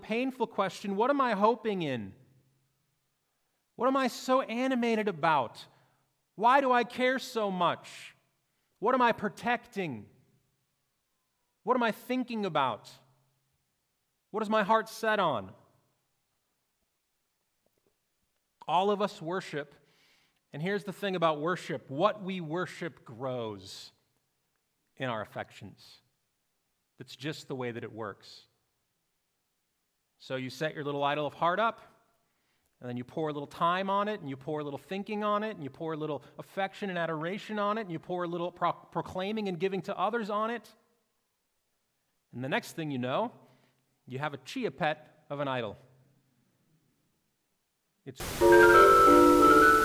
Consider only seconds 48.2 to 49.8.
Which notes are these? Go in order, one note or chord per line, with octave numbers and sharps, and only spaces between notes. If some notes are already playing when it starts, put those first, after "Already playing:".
F4 A4 C#5
G6
F6
G4 B4 D5 E6
D4 F4 G#4 B4 D5
D#4 F#4 A4 E6
F6
F#6